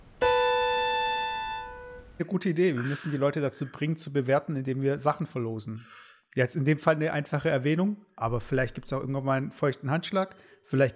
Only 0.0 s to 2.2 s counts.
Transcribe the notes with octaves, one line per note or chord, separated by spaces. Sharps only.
B4 A5